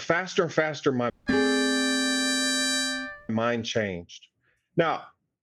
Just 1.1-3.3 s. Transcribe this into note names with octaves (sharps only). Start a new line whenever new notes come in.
A3 C4 G#4 D5 G5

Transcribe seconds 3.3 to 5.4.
mind changed. Now,